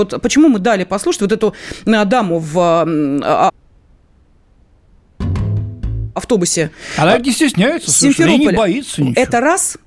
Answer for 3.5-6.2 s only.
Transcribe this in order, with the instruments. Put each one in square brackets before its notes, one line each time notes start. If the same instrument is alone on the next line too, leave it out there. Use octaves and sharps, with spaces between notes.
[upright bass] F#1 D#2
G#2 E3
E2
A1